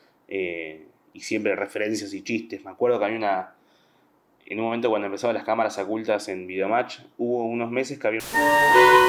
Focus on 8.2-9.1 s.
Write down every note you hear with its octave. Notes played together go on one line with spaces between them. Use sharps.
D3 A#5
F#4 B4 C6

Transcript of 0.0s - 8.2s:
Eh, y siempre referencias y chistes. Me acuerdo que había una, en un momento cuando empezaban las cámaras ocultas en Videomatch, hubo unos meses que había